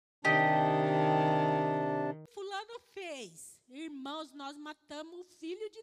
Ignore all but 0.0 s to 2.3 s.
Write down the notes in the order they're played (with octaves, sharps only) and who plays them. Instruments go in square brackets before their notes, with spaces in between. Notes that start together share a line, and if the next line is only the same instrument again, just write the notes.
[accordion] C3 D4 A5 [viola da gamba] D#3 [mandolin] G4 D#5